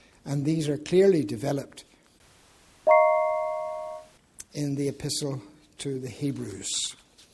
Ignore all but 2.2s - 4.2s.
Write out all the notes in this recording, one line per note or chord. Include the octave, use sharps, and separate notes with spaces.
D#5 F5 A#5 C#6 C7